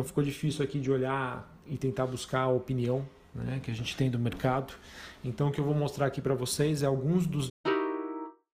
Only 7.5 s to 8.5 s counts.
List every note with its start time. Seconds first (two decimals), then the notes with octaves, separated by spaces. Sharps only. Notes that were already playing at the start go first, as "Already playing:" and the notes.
7.65 D#4 E4 F#4 G4 A#4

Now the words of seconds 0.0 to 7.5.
ficou difícil aqui de olhar e tentar buscar a opinião né, que a gente tem do mercado. Então o que eu vou mostrar aqui para vocês é alguns dos